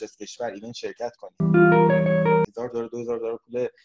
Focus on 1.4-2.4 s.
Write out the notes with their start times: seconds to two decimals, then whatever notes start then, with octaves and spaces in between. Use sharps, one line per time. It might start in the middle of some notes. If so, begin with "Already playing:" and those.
Already playing: E2 E3 G3
1.54 F4
1.72 A#4
1.90 C#5
2.06 C#5
2.26 A#4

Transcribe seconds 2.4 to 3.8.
هزار دلار 2000 دلار پول